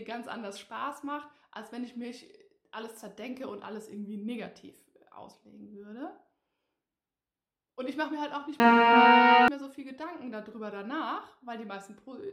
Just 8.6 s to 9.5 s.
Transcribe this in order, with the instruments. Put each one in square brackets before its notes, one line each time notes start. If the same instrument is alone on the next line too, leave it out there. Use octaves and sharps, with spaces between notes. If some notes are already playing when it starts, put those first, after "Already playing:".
Already playing: [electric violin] A#3 [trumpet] A#4
[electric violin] B3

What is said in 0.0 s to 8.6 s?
ganz anders Spaß macht, als wenn ich mich alles zerdenke und alles irgendwie negativ auslegen würde. Und ich mache mir halt auch nicht